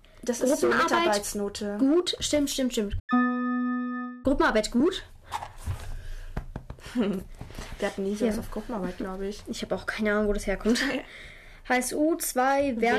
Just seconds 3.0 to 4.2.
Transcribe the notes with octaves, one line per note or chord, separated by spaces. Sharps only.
B3 D#6 A6